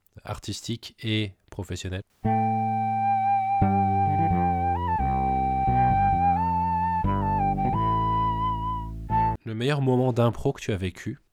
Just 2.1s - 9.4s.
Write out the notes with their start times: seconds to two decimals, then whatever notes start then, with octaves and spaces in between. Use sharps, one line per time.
2.24 A2 A3 G5
3.61 G2 G3
4.06 D3
4.19 E3
4.30 F2 F3
4.75 B5
4.87 A5
4.98 C2 C3 G5
5.67 B1 B2
5.90 G1 G2
6.13 F2
6.36 A5
7.04 G1 G2 B5
7.21 A5
7.39 G5
7.56 G5
7.65 B2
7.73 A1 A2 B5
9.10 A1 A2 A5